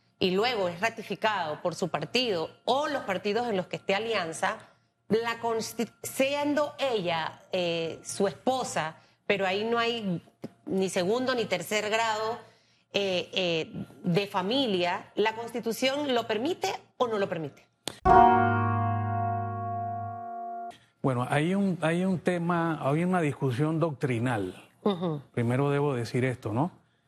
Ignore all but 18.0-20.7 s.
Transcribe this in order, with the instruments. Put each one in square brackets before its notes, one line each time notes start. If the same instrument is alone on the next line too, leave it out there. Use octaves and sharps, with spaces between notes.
[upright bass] G#2 [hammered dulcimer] A#3 F4 F#4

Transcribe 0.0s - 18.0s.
y luego es ratificado por su partido o los partidos en los que esté alianza, la siendo ella eh, su esposa, pero ahí no hay ni segundo ni tercer grado eh, eh, de familia, ¿la constitución lo permite o no lo permite?